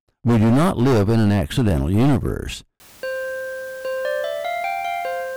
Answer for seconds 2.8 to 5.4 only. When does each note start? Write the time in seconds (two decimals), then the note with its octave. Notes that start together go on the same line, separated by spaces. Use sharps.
3.03 C5
3.85 C5
4.05 D5
4.24 E5
4.45 F5
4.64 G5
4.85 F5
5.05 C5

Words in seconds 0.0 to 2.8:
We do not live in an accidental universe.